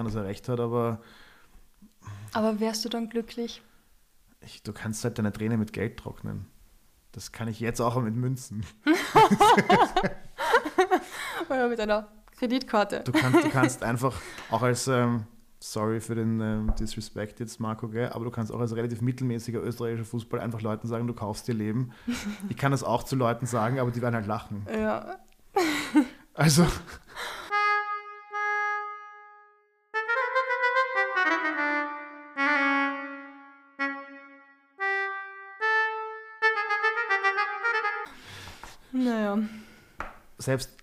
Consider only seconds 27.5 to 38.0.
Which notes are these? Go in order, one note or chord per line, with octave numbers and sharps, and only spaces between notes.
G#4
G#4
A4
A#4
C5
B4
C5
B4
B4
C5
G4
F#4
D#4
E4
D#4
D4
C#4
D4
C#4
C#4
G4
A4
A4
G#4
G#4
A4
A#4
G4
G4
G#4
A#4
A4
G#4